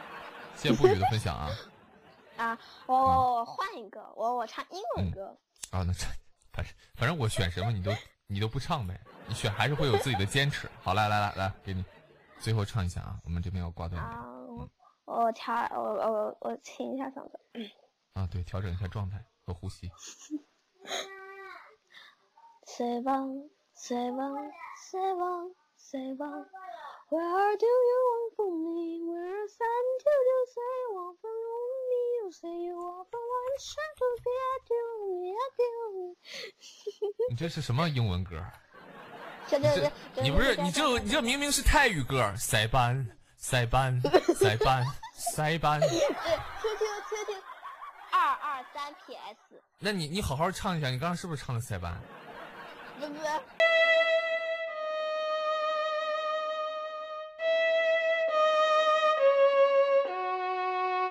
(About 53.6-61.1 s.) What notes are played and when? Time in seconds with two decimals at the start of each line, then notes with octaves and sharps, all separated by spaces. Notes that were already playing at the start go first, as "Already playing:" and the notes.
Already playing: E5
54.73 D#5
57.41 E5
58.30 D#5
59.20 C#5
60.10 F#4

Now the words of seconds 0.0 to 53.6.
谢谢不语的分享啊！啊，我我我换一个，我我唱英文歌。啊，那这反正反正我选什么你都你都不唱呗，你选还是会有自己的坚持。好，来来来来，给你最后唱一下啊，我们这边要挂断啊，我我调我我我清一下嗓子。啊，对，调整一下状态和呼吸。随望随望随望随望，Where do you want from me? Where send you to say want from me? You say you want from one shot to be at you, me at you. 你这是什么英文歌？这这这，你不是你这你这明明是泰语歌，塞班塞班塞班塞班。Q Q Q Q 二二三 P S，那你你好好唱一下，你刚刚是不是唱的塞班？不是，